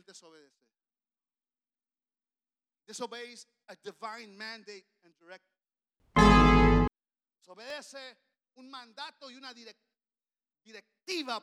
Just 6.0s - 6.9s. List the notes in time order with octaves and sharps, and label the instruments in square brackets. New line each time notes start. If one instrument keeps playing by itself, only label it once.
[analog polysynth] G#1 A4 B5 [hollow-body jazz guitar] E2 [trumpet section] G#4 [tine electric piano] C6